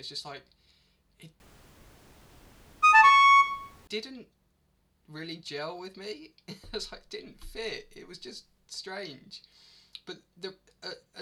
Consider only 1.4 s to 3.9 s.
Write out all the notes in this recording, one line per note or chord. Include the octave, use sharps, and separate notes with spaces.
D#6
A5
C#6